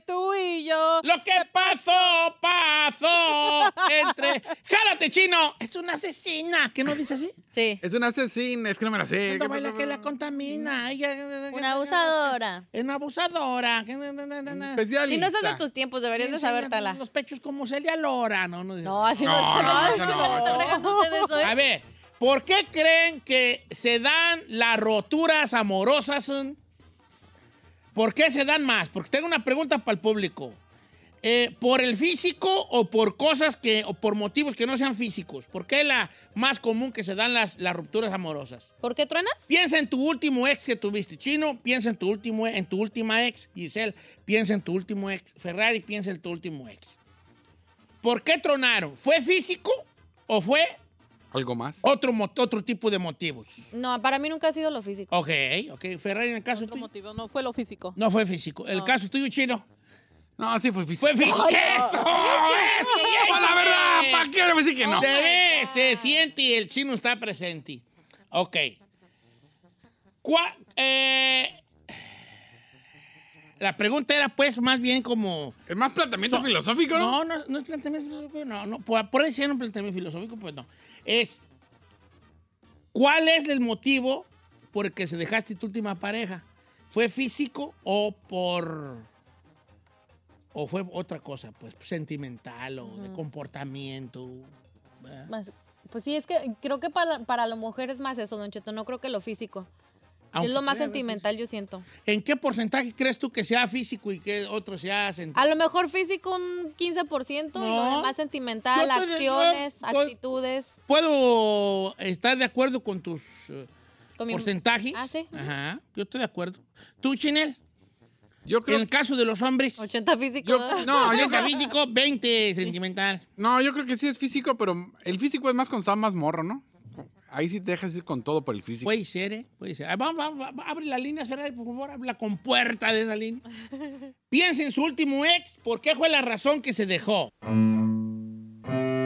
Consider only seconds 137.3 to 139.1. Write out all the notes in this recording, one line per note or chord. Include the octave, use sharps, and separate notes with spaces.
A2
C3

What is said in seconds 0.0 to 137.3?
tú y yo. Lo que pasó, pasó. Entre. ¡Jálate, chino! Es una asesina. ¿Qué no dice así? Sí, Es una asesina, es que no me la sé. ¿Qué baila que la contamina. Ella- una abusadora. Es una abusadora. Especialista. Si no estás de tus tiempos, deberías de sabértela. Los pechos como Celia Lora. No, no, No, así no, No, es. no, no, ¿cómo eso están no. hoy? A ver, ¿por qué creen que se dan las roturas amorosas? ¿Por qué se dan más? Porque tengo una pregunta para el público. Eh, ¿Por el físico o por cosas que, o por motivos que no sean físicos? ¿Por qué es la más común que se dan las, las rupturas amorosas? ¿Por qué truenas? Piensa en tu último ex que tuviste, Chino. Piensa en tu último, en tu última ex, Giselle. Piensa en tu último ex, Ferrari. Piensa en tu último ex. ¿Por qué tronaron? ¿Fue físico o fue ¿Algo más? otro, otro tipo de motivos? No, para mí nunca ha sido lo físico. Ok, ok. Ferrari, en el caso Otro tuyo. motivo, no fue lo físico. No fue físico. El caso tuyo, Chino. No, sí fue físico. Fue físico. ¡Eso! ¡Eso! Pues la verdad, ¿para qué me decir que no? Se ve, se siente y el chino está presente. Ok. Cua- eh, la pregunta era, pues, más bien como. Es más planteamiento So- filosófico, ¿no? No, no, no es planteamiento filosófico, no, no. Por, por era un planteamiento filosófico, pues no. Es. ¿Cuál es el motivo por el que se dejaste tu última pareja? ¿Fue físico o por. O fue otra cosa, pues, sentimental o de comportamiento? Más- pues sí, es que creo que para, para la mujer es más eso, Don Cheto. No creo que lo físico. Aunque es lo más sentimental, yo siento. ¿En qué porcentaje crees tú que sea físico y que otro sea sentimental? A lo mejor físico un 15% y lo No. demás sentimental, Yo estoy de- acciones, yo- actitudes. ¿Puedo estar de acuerdo con tus eh, Con mi- porcentajes? Ah, sí. Ajá, yo estoy de acuerdo. ¿Tú, Chinel? Yo En creo el caso de los hombres, 80 físico. Yo- no, yo 80 físico, 20 sentimental. No, yo creo que sí es físico, pero el físico es más cuando estás más morro, ¿no? Ahí sí te dejas ir con todo por el físico. Puede ser, ¿eh? Puede ser. Ah, Vamos, vamos, vamos, abre la línea, Ferrari, por favor, abre la compuerta de esa línea. Piensa en su último ex, ¿por qué fue la razón que se dejó?